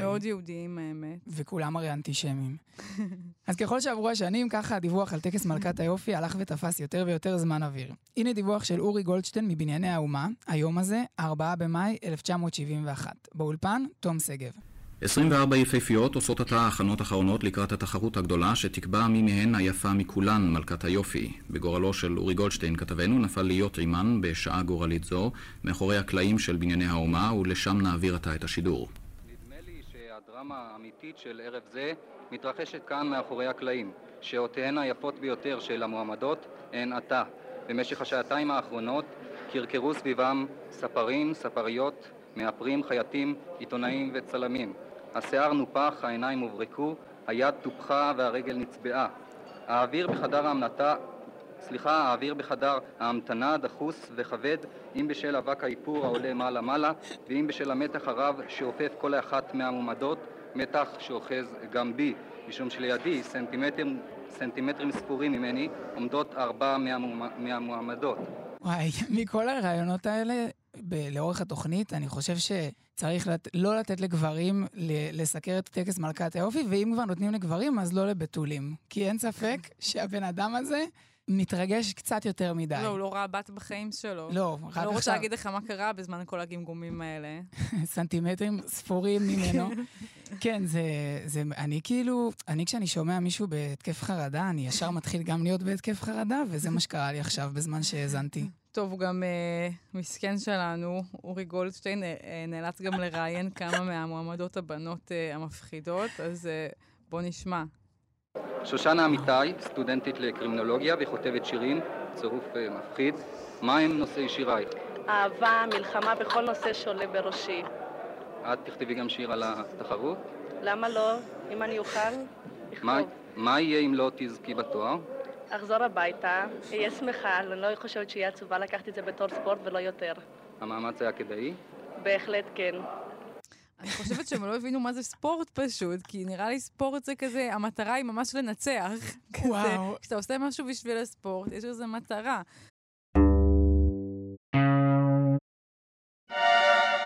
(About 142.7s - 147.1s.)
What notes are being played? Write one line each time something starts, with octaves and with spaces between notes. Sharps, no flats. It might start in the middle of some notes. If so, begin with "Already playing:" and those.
D2 G2
C#3
D5 F5 F#5 A#5